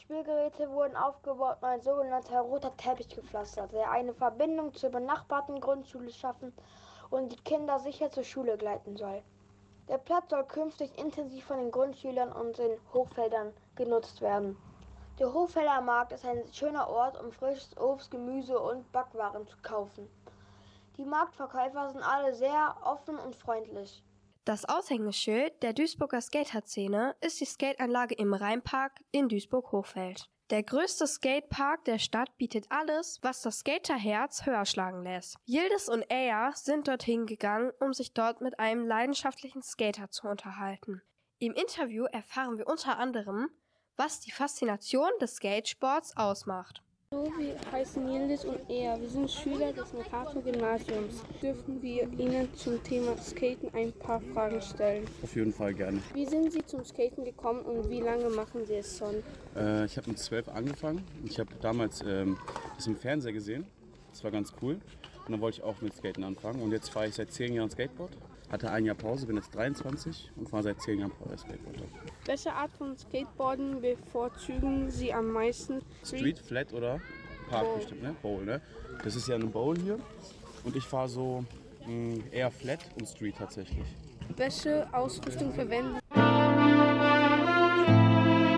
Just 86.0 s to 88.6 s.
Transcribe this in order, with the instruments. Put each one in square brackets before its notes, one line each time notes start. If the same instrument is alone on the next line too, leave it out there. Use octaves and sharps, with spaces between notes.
[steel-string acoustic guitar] A#2 A3 C4 E4 A#4 [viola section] D4
[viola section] D4
D4
F4
[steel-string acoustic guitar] A2 F3 C4 [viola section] E4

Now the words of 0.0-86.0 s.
Spielgeräte wurden aufgebaut und ein sogenannter roter Teppich gepflastert, der eine Verbindung zur benachbarten Grundschule schaffen und die Kinder sicher zur Schule gleiten soll. Der Platz soll künftig intensiv von den Grundschülern und den Hochfeldern genutzt werden. Der Hochfelder Markt ist ein schöner Ort, um frisches Obst, Gemüse und Backwaren zu kaufen. Die Marktverkäufer sind alle sehr offen und freundlich. Das Aushängeschild der Duisburger Skaterszene ist die Skateanlage im Rheinpark in Duisburg-Hochfeld. Der größte Skatepark der Stadt bietet alles, was das Skaterherz höher schlagen lässt. Yildiz und Aya sind dorthin gegangen, um sich dort mit einem leidenschaftlichen Skater zu unterhalten. Im Interview erfahren wir unter anderem, was die Faszination des Skatesports ausmacht. So, wir heißen Yildiz und Er. Wir sind Schüler des Mercator-Gymnasiums. Dürfen wir Ihnen zum Thema Skaten ein paar Fragen stellen? Auf jeden Fall gerne. Wie sind Sie zum Skaten gekommen und wie lange machen Sie es schon? Äh, ich habe mit zwölf angefangen. Ich habe damals ähm, das im Fernseher gesehen. Das war ganz cool. Und dann wollte ich auch mit Skaten anfangen. Und jetzt fahre ich seit zehn Jahren Skateboard. Hatte ein Jahr Pause, bin jetzt 23 und fahre seit zehn Jahren Skateboard. Welche Art von Skateboarden bevorzugen Sie am meisten? Street, Flat oder Park Bowl. bestimmt, ne? Bowl, ne? Das ist ja eine Bowl hier. Und ich fahre so mh, eher Flat und Street tatsächlich. Welche Ausrüstung verwenden